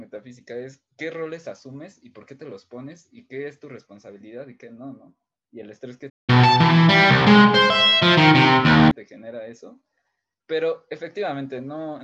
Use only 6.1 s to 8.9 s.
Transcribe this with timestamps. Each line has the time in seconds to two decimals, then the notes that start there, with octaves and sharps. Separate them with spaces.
6.29 B2
6.43 A5
6.60 E3
6.89 G3
7.09 C2
7.27 G#3
7.54 C5
7.70 E5
8.02 F3
8.17 D#3
8.35 C3
8.65 D#2